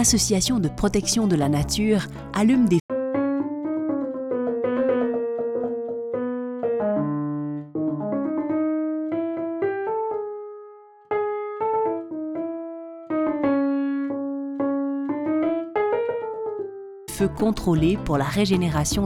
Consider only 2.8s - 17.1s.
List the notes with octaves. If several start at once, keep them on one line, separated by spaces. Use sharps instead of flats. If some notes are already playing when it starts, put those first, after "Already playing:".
C4
C#4
D4
D#4
D#4
C#4
C4
C4
B3
A#3
B3
C4
B3
A#3
A#3
A#3
B3
A#3
A#3
B3
A#3
G#3
D3
D#3
D3
G#3
C#4
D#4
D4
D#4
E4
E4
G4
A4
G#4
G#4
A4
A4
E4
D#4
E4
D#4
D4
C#4
C#4
C#4
D4
D#4
E4
G#4
A#4
A#4
A4
A4
G#4
G4